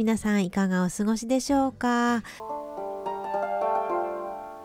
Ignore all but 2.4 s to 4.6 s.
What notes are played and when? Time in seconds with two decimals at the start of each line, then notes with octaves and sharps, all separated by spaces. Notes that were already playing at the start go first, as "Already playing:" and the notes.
Already playing: A3 C6
2.49 D4
2.77 G3
3.06 G3 A#5
3.24 A5
3.34 G3
3.42 F5
3.61 A3 G5
3.75 G5
3.89 F4 C5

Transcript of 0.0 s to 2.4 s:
皆さんいかがお過ごしでしょうか？